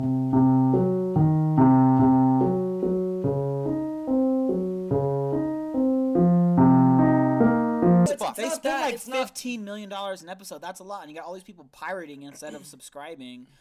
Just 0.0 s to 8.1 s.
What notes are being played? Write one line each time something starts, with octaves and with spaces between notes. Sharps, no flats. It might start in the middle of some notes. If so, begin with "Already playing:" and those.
Already playing: C3
C3
F#3
D#3
C3
C3
F#3
F#3
C#3
D#4
C4
F#3
C#3
D#4
C4
F3
C3
D#4
A#3
F3